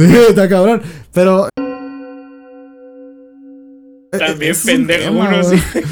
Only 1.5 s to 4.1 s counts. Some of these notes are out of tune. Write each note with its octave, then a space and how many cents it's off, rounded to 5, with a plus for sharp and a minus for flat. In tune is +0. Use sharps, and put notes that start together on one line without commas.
C#4 -15 B4 +35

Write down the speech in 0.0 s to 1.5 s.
Sí, está cabrón. Pero.